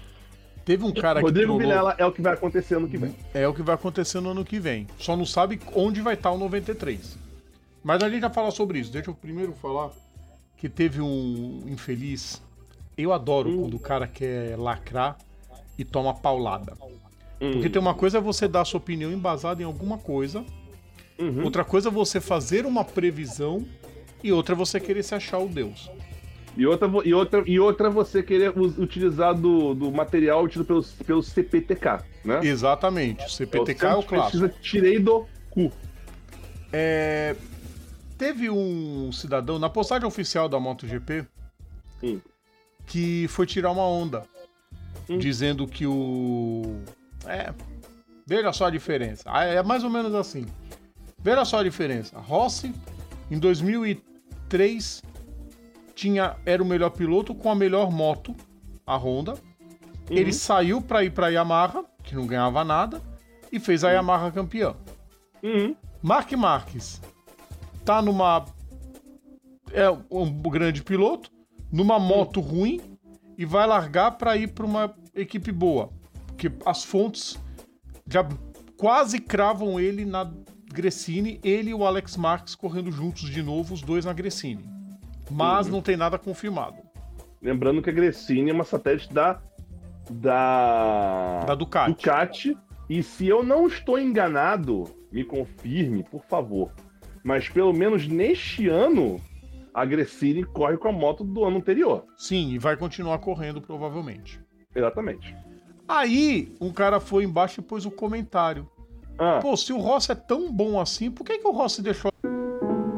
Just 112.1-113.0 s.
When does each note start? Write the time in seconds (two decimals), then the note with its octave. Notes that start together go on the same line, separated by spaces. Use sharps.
112.24 B3
112.61 G#3
112.69 A3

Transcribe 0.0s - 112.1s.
Teve um cara que Rodrigo Vilela é o que vai acontecer ano que vem. É o que vai acontecer no ano que vem. Só não sabe onde vai estar o 93. Mas a gente vai falar sobre isso. Deixa eu primeiro falar que teve um infeliz. Eu adoro quando o cara quer lacrar e toma paulada. Porque tem uma coisa é você dar sua opinião embasada em alguma coisa, Uhum. outra coisa é você fazer uma previsão e outra é você querer se achar o Deus. E outra, e outra, e outra você querer utilizar do, do material tido pelo, pelo CPTK, né? Exatamente. O CPTK é o Centro de clássico. Tirei do cu. É, Teve um cidadão na postagem oficial da MotoGP Hum. que foi tirar uma onda, Hum. dizendo que o. É. Veja só a diferença. Ah, É mais ou menos assim. Veja só a diferença. Rossi, em 2003, tinha, era o melhor piloto com a melhor moto, a Honda. Ele saiu para ir para Yamaha, que não ganhava nada, e fez a Yamaha campeã. Uhum. Mark Marques tá numa. É um grande piloto, numa moto ruim e vai largar para ir para uma equipe boa. Porque as fontes já quase cravam ele na Gresini, ele e o Alex Marques correndo juntos de novo, os dois na Gresini. Mas não tem nada confirmado. Lembrando que a Gresini é uma satélite da. Da. Da Ducati. Ducati. E se eu não estou enganado, me confirme, por favor. Mas pelo menos neste ano, a Gresini corre com a moto do ano anterior. Sim, e vai continuar correndo provavelmente. Exatamente. Aí, um cara foi embaixo e pôs o comentário. Ah, Pô, se o Rossi é tão bom assim, por que, que o Rossi deixou